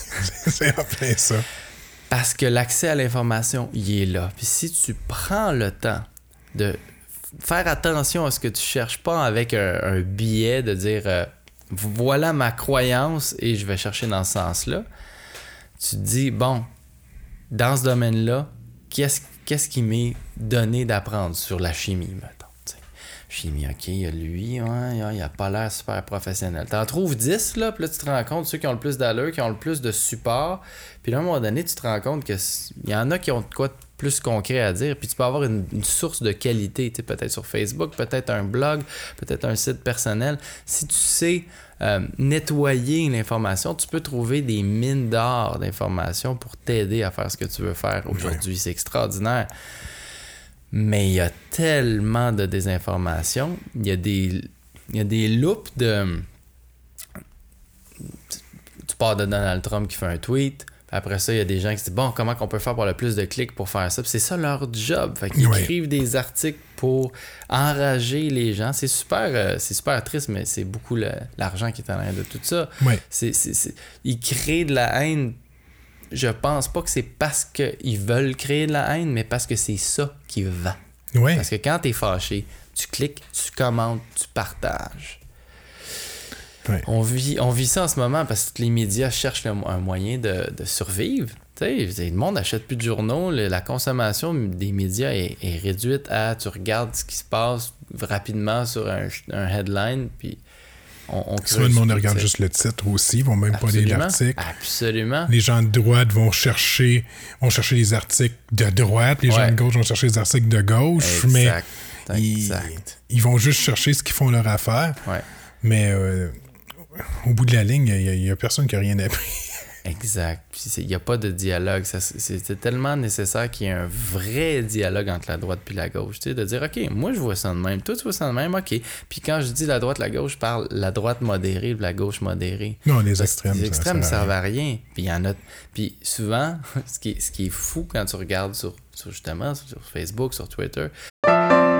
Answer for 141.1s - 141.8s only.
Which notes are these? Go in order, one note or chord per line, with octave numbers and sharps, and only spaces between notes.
D5
F3 E5
C4 D5